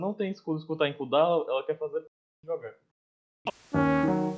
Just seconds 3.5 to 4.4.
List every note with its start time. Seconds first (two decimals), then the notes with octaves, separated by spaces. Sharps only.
3.74 D#2 C#4
4.03 D#3 F#3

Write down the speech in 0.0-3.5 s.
não tem escudo, escutar em cooldown, ela quer fazer jogar.